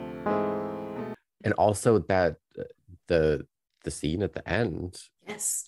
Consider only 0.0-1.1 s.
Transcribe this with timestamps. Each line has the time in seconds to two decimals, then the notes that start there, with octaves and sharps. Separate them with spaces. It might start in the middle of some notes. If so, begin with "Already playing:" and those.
Already playing: D2 C3 F3 A3
0.26 G#2 E3 G#3 A3 C4 E4
0.96 B2 A3